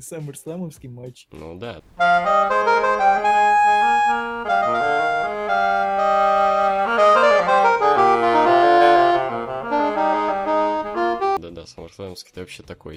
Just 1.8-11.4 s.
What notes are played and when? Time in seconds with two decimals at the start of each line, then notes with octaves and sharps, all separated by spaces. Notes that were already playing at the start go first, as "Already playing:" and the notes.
2.00 F3 F5
2.25 G3 D#5
2.50 G#3 C5
2.66 A#4
2.75 G#3
2.83 C5
2.99 G3 G5
3.16 G#3
3.24 G#5
3.33 G#3
3.65 G#3
3.82 A#3
4.07 A#3
4.45 G#3
4.48 G3 F5
4.61 A#2 D#5
4.74 F5
4.82 D3
4.99 D#3
5.23 G#3
5.48 G3 F5
5.98 D#5
6.86 A#3
6.98 G#3 D#5
7.14 A#3 C5
7.22 D5
7.30 G#3
7.40 F3
7.47 G3 C5
7.64 A#4
7.81 D3 G#4
7.97 A#2 G4
8.22 F4
8.33 D#4
8.45 C3 F4
8.63 D3
8.80 D3
8.97 C3
9.13 C3
9.29 A#2
9.47 C3
9.63 A#3
9.71 D4
9.79 G#3
9.95 G3 D#4
10.13 G#3
10.29 G3
10.45 G#3 D#4
10.84 G#3
10.95 A#3 F4
11.20 G4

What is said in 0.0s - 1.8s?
самый матч. Ну да,